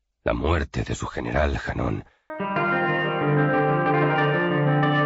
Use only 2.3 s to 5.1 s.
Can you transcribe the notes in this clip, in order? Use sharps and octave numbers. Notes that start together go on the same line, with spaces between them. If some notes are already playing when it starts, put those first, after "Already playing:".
Already playing: D#4
G3
D#3 F4
C4
D#3
G3
D3
C4
D3 G4
F3
D3 G4
F4
C4 D#4
A#4
D3 D5
F3
D3
C4
D3 D5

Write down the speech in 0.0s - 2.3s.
la muerte de su general Janón,